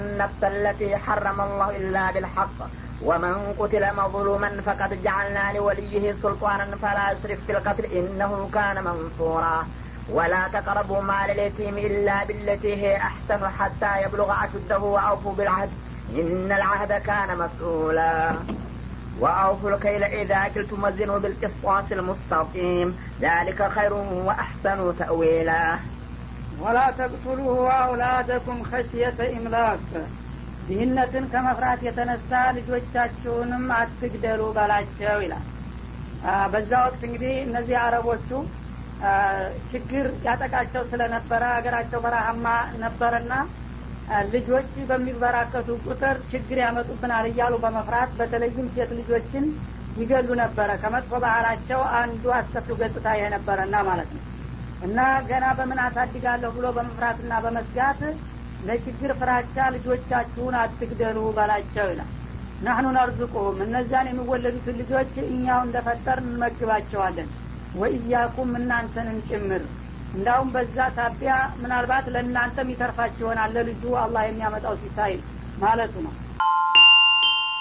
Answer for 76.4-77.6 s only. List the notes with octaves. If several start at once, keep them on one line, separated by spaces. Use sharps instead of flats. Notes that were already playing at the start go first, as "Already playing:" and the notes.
Already playing: A5 C6 F6
F7
G7